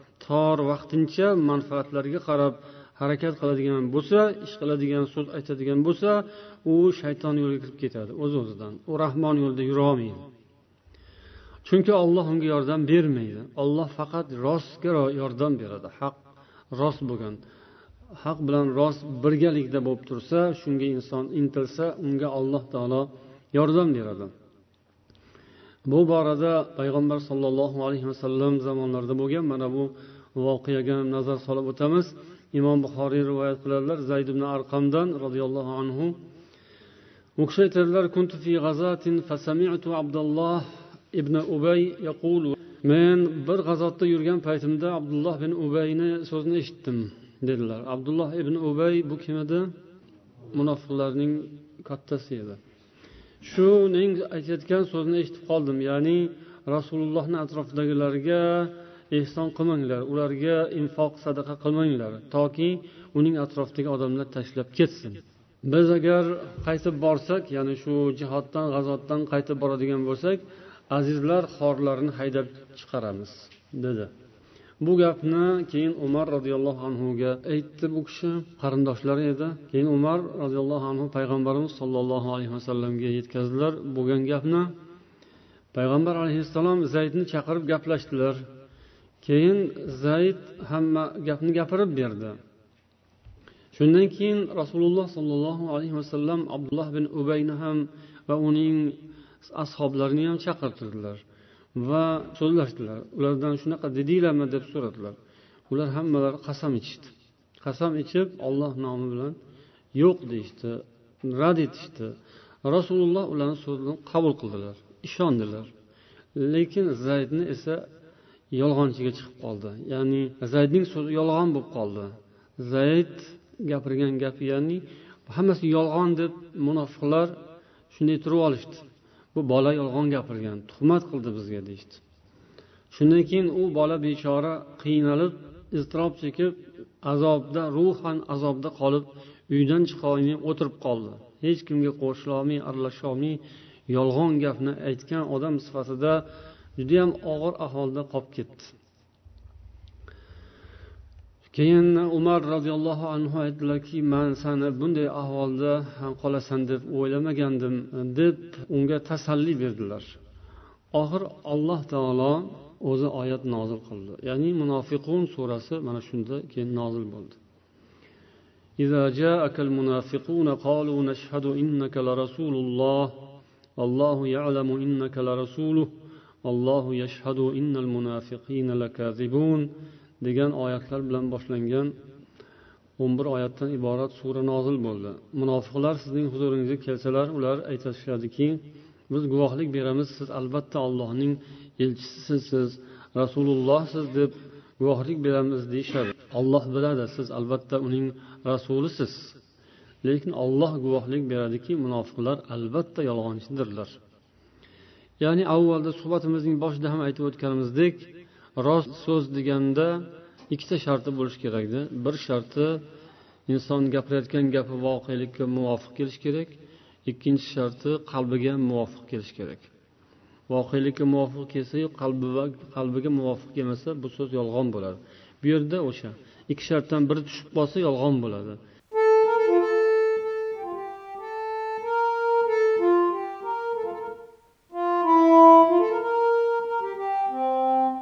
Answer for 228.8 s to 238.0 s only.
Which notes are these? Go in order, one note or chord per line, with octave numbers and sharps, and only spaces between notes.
A4
A#4
A4
F4
A4
A4
G4
F4
G4
A4
A#4
A4
F4
G4
A#4
A4
F4
A4
A#4
F4
E4
F4
A4
A#4
A#4
A#4
G4
G4
C4